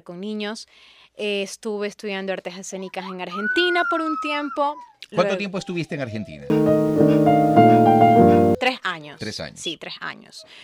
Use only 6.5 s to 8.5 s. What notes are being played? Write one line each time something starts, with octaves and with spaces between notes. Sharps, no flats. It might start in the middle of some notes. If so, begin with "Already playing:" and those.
Already playing: D#3 A3 D#4
D#5
D#3 A3 D4
F5
A#2 A3 D#4 F5
G5
F5
G2 F3 A#3